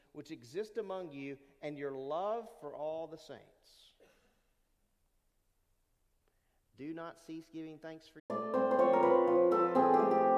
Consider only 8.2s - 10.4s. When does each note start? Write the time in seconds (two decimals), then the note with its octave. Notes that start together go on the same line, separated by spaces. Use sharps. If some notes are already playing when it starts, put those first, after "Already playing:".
8.30 A3 D5
8.54 C4 C5
8.71 C5
8.79 F3 C#5
8.93 A#4
9.03 F3 B4
9.27 F3
9.51 F3 A4
9.75 C4 G#4
9.94 G4
9.99 A3
10.11 G4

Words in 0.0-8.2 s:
which exists among you, and your love for all the saints, do not cease giving thanks for